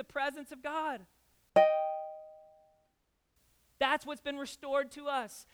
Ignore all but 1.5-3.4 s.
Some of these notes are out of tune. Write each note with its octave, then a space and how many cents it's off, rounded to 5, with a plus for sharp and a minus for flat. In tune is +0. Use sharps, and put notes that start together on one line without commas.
D#5 +0 G5 +0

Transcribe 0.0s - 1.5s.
presence of God?